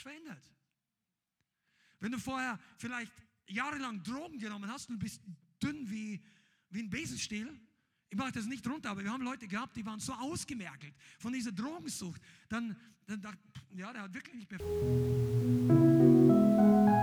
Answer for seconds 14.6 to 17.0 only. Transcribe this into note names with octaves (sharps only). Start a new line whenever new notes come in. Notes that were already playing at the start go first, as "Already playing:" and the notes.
Already playing: E2 G#4
B2
A#2
B3
C#3 E4
B3 F#4
G#3 E5
G#3 F#5
A#2 G#5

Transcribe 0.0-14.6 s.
verändert. Wenn du vorher vielleicht jahrelang Drogen genommen hast und bist dünn wie, wie ein Besenstiel, ich mache das nicht runter, aber wir haben Leute gehabt, die waren so ausgemergelt von dieser Drogensucht. Dann, dann dachte ja, der hat wirklich nicht mehr